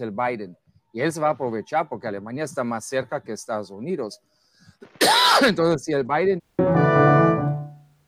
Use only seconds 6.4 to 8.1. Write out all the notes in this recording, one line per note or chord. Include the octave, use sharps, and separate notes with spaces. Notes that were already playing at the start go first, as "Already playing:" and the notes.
F#3
E3
B2 D3 A3 E4 B4 D5
D3
D3
E3
D3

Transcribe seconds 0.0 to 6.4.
el Biden y él se va a aprovechar porque Alemania está más cerca que Estados Unidos. Entonces, si el Biden